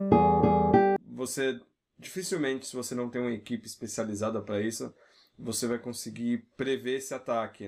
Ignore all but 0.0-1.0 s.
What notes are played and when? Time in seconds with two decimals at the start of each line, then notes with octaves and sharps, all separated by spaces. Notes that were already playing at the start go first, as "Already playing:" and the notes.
Already playing: G3
0.11 E2 G#4
0.43 G3 G#4
0.73 G4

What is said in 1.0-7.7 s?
você dificilmente, se você não tem uma equipe especializada para isso, você vai conseguir prever esse ataque,